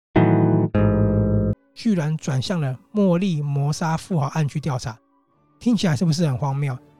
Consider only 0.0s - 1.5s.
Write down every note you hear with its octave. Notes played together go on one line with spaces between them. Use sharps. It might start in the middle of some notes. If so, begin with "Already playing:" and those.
A2 D#3 E3 F#3
A1 G#2